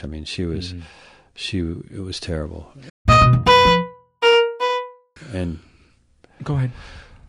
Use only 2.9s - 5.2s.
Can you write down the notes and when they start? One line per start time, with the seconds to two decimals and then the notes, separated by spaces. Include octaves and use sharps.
3.08 A#2 D#5
3.21 B2
3.33 F2
3.46 F#2 B4
3.65 F3
4.23 A#4
4.60 B4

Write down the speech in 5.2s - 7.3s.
And Go ahead.